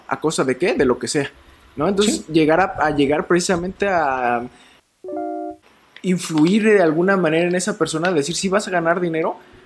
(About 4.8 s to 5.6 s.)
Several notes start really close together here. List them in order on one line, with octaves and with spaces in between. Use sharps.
F#4 D5 D#4 F5